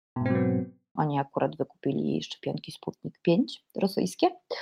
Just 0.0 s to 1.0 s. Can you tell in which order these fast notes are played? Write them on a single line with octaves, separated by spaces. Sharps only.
B2 G#2 C4 F#3 B3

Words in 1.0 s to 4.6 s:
Oni akurat wykupili szczepionki Sputnik 5 rosyjskie.